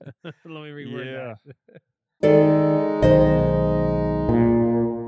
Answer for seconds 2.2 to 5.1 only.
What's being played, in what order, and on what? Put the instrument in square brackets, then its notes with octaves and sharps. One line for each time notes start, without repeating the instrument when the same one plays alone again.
[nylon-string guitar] D#3 A4 D5 [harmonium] G#3 D#4
[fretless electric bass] B1 D#3 [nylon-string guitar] C5 D#5
[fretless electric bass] A#2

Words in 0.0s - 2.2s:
Let me reword that.